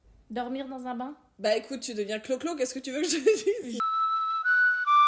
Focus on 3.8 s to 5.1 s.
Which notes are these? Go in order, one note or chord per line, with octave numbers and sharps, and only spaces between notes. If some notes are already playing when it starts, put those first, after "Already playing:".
Already playing: E6
F#6
D6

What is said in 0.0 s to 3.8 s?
Dormir dans un bain? Bah écoute, tu deviens clo-clo, qu'est-ce que tu veux que je te dise?